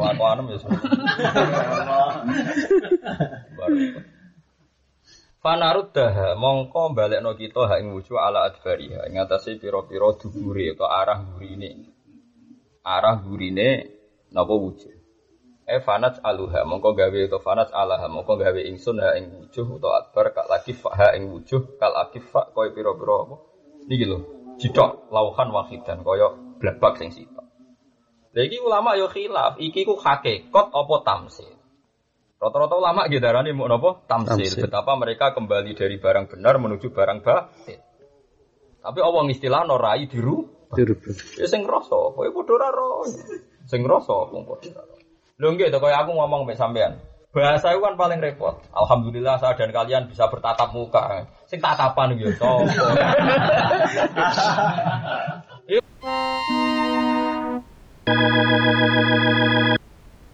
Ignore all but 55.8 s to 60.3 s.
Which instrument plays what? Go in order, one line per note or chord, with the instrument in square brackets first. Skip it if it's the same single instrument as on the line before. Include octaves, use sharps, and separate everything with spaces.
[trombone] C4 [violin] A#5 C6
[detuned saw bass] B3 [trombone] D#4
[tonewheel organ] A#2 D#4 B4 G#5 G#6